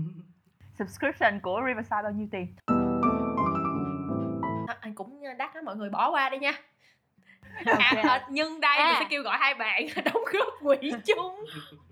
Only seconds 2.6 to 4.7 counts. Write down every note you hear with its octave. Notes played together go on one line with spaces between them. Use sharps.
E2 B2 G3 B3 E6
E2 B2 A3 C4 D6
F#2 E3 G3 C6
D6
E6
D6
F#2 D3 F#3
A2 E3 G3 C4
A2 E3 A3 B5